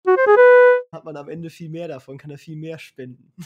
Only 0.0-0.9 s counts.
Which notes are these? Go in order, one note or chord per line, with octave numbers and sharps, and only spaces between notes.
F#4
C5
G#4
B4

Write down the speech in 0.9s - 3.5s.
hat man am Ende viel mehr davon, kann er viel mehr spenden.